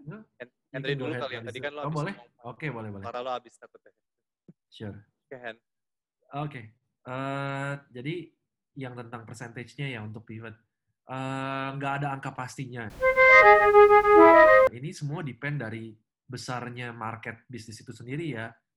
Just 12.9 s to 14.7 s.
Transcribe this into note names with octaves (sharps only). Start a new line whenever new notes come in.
C5
C5
D#5
G#4
G#4
G#4
G#4
G#4
E4
D#5
C5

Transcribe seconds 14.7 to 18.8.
Ini semua depend dari besarnya market bisnis itu sendiri ya.